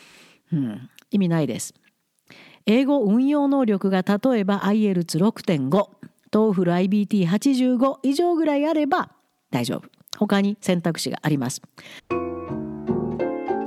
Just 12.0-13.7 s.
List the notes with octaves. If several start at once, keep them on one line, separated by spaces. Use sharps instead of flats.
F2 E4 F4 B4 C#6 D#7
D2 D#4
D#1 G#3 A#3 F#4
C#4 D#4 F4 A4 C5
A3 C#4 G4 G5